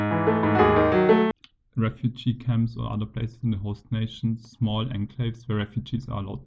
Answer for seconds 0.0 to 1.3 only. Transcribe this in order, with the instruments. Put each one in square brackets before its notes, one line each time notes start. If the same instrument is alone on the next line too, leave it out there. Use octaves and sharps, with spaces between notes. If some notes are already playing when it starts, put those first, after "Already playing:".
Already playing: [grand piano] G#2
E3
A3
G#2
F#4
D#2 G#4
D#3
F#3
A3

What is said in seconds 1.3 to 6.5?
refugee camps or other places in the host nations small enclaves where refugees are allowed